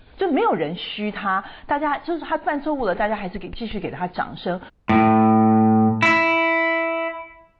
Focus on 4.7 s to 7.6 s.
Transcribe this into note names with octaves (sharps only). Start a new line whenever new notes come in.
A2
E4